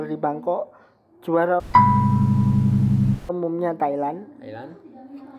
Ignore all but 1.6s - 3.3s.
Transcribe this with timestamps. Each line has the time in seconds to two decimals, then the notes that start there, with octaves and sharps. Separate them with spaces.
1.75 C2 G#2 B5